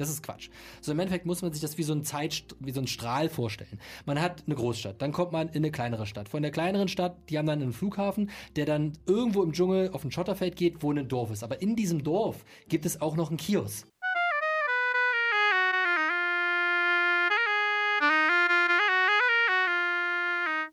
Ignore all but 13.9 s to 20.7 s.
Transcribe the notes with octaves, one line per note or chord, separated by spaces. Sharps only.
F#5
F5
D5
D#5
D5
B4
B4
A#4
G#4
F#4
F#4
F4
D#4
F4
G#4
A#4
G#4
D4
D#4
F4
F4
F4
G#4
F#4
G#4
B4
A#4
F#4
F4
D#4